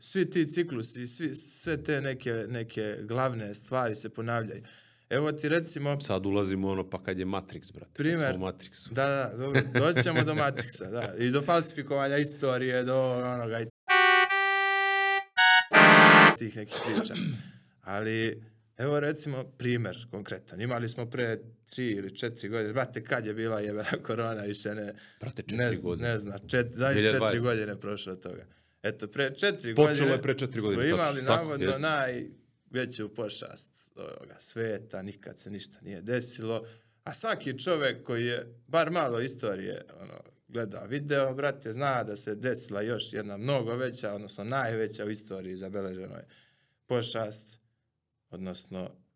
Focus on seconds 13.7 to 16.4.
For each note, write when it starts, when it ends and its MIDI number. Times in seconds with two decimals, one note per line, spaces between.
13.89 14.23 66
13.89 14.23 67
14.29 15.18 67
15.37 15.59 78
15.37 15.59 82
15.37 15.59 92
15.73 16.28 51
15.73 16.28 53
15.73 16.28 56
15.73 16.28 57
15.73 16.28 62
15.73 16.28 67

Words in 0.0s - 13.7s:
Svi ti ciklusi, svi, sve te neke, neke glavne stvari se ponavljaju. Evo ti recimo, Sad ulazimo ono, pa kad je Matrix, brate. Primer. smo u Matrixu. da, da, dobro, doći ćemo do Matrixa, da, i do falsifikovanja istorije, do onoga i